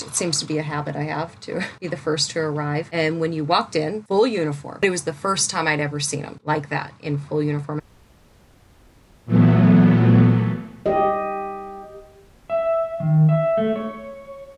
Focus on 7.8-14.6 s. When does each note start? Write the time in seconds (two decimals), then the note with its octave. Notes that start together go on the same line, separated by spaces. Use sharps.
9.26 A#2 E3 F#3 A3 B3
10.86 G4 D#5
12.50 E5
13.00 D#3
13.29 E5
13.57 A3
13.76 C#5